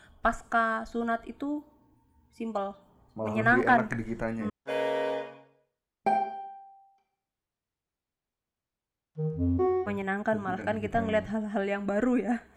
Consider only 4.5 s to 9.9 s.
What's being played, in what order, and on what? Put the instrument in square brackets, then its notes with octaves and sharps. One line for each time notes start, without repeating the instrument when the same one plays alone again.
[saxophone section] C#3 A#3 B4 D#5
[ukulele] G5
[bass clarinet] D#3
F2
F#4